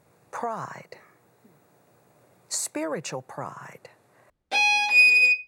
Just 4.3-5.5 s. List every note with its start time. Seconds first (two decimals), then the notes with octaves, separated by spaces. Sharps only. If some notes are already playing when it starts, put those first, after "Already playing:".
4.52 G#5
4.91 D#7